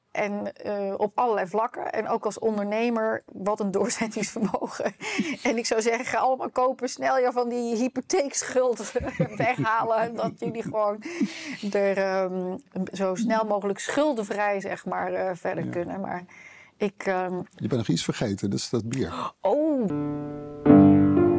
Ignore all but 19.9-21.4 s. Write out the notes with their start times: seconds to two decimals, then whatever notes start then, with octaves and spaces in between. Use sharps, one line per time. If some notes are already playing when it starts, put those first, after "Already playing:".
Already playing: D3
20.66 G2 D3
21.17 F4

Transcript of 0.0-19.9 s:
En eh, op allerlei vlakken. En ook als ondernemer, wat een doorzettingsvermogen. en ik zou zeggen, ga allemaal kopen. Snel je van die hypotheekschuld weghalen. dat jullie gewoon er ehm, zo snel mogelijk schuldenvrij zeg maar, eh, verder kunnen. Maar ik... ehm, Je bent nog iets vergeten, dat is dat bier. oh,